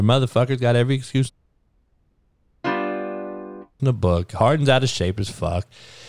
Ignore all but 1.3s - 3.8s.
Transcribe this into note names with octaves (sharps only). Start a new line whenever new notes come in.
G3 B3 D4 F4